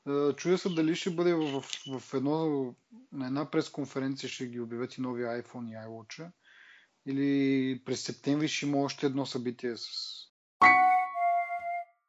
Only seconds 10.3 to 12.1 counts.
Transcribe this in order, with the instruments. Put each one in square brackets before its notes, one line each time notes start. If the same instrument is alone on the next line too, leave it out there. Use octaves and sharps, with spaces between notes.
[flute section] F#5 [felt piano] C#6 B6 C#7
[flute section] F5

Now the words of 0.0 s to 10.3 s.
чудя се дали ще бъде в, в, в едно, на една пресконференция ще ги обявят и нови iPhone и iWatch или през септември ще има още едно събитие с